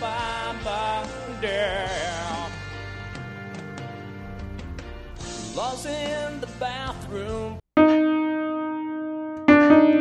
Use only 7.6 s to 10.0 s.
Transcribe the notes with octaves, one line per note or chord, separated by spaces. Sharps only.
D#4
D4
D#4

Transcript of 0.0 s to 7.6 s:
bye bye girl. Lost in the bathroom,